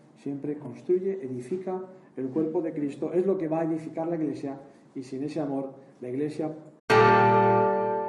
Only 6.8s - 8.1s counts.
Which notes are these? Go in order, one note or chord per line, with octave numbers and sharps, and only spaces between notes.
A#2 G3 A4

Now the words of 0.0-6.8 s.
siempre construye, edifica el cuerpo de Cristo, es lo que va a edificar la iglesia. Y sin ese amor la iglesia,